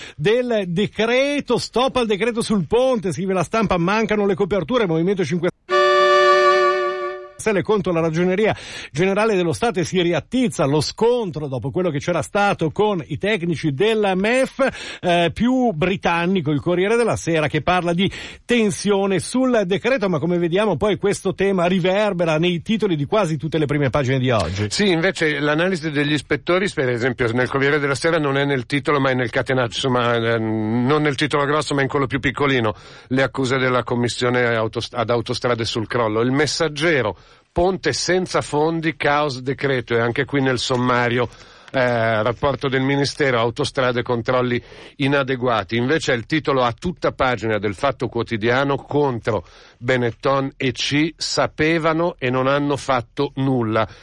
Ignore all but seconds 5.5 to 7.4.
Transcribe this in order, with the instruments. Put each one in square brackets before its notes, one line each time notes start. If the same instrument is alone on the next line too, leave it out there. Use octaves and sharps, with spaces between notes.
[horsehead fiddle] F#4 D5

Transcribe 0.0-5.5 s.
del decreto, stop al decreto sul ponte, scrive la stampa, mancano le coperture, Movimento 5